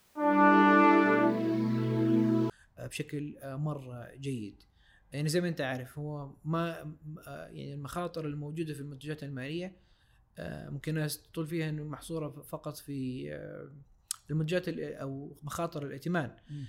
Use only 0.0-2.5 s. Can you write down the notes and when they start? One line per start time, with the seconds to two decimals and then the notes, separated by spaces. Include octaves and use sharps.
0.18 G3 D4 E4 A4
1.01 B2 A3 E4